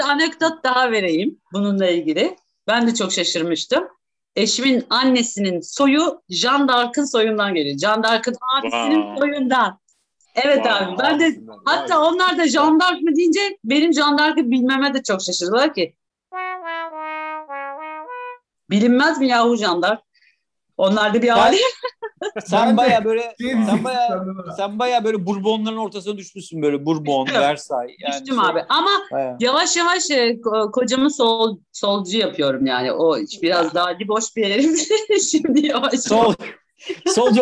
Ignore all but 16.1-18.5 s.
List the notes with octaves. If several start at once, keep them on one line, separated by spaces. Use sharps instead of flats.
F#4
E4
D#4
C#4
D#4
B4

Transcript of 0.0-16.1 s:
anekdot daha vereyim bununla ilgili. Ben de çok şaşırmıştım. Eşimin annesinin soyu Jean d'Arc'ın soyundan geliyor. Jean d'Arc'ın abisinin Vay. soyundan. Evet Vay, abi ben de hatta onlar da Jean d'Arc mı deyince benim Jean d'Arc'ı bilmeme de çok şaşırdılar ki.